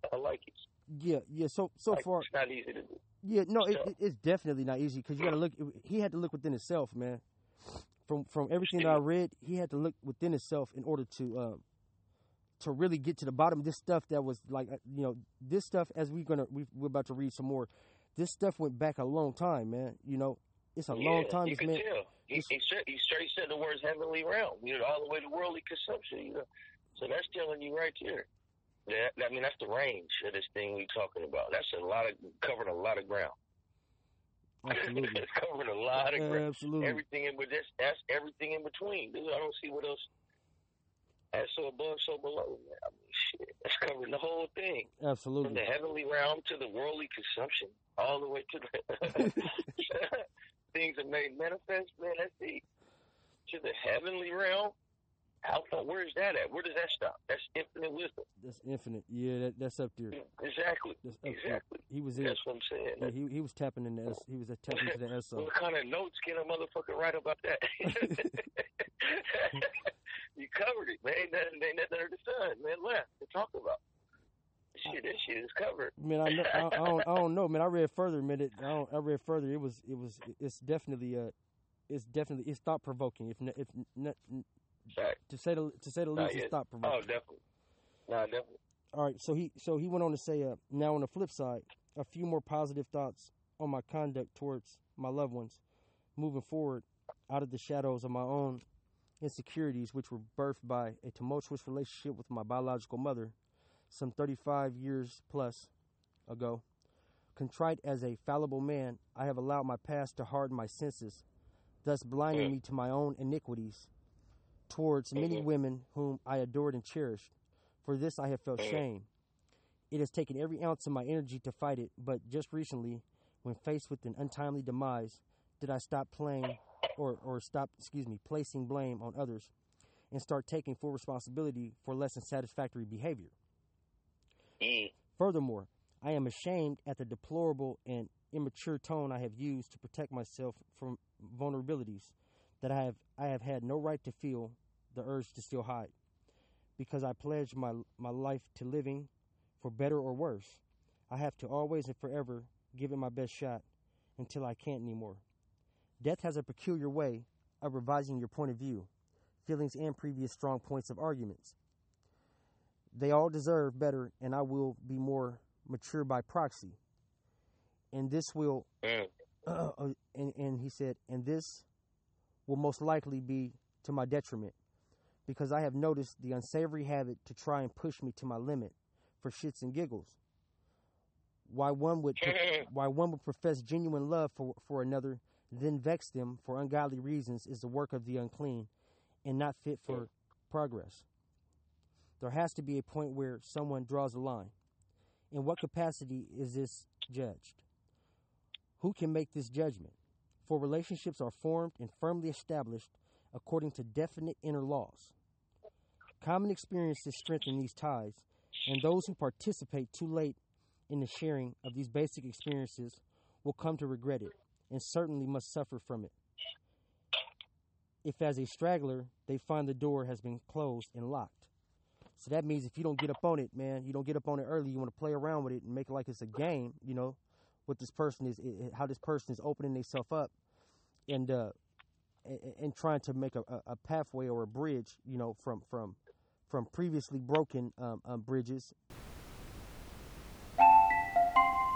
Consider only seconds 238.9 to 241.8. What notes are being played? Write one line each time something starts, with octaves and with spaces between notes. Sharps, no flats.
F5 G5 A5 E7
B6
F5
G5 C6 C7